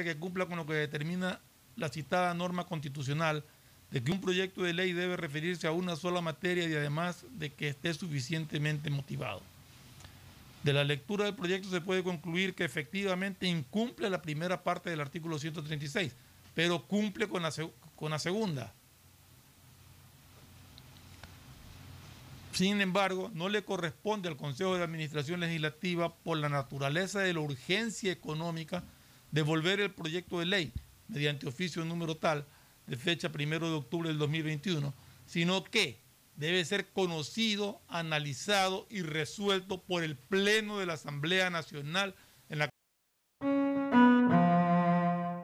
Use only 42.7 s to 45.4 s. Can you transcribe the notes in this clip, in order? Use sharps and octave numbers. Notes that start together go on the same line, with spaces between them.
C#4
B3
F3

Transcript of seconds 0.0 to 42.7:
que cumpla con lo que determina la citada norma constitucional de que un proyecto de ley debe referirse a una sola materia y además de que esté suficientemente motivado. De la lectura del proyecto se puede concluir que efectivamente incumple la primera parte del artículo 136, pero cumple con la, con la segunda. Sin embargo, no le corresponde al Consejo de Administración Legislativa, por la naturaleza de la urgencia económica, devolver el proyecto de ley mediante oficio número tal de fecha primero de octubre del 2021, sino que debe ser conocido, analizado y resuelto por el Pleno de la Asamblea Nacional en la